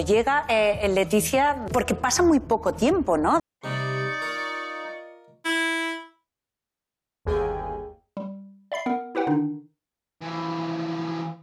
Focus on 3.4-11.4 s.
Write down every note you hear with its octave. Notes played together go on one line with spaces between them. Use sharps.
C3 G3 D#4 D5 C#6
F4 A#4 D#5
E4
G1 D#2 G#4 G5 G#5
G3
D5 E5 B5 C7
B3 A#4 F#5
E4 G4 B4 F#5 G5
D3 D#3 D4 D#4
E3 F3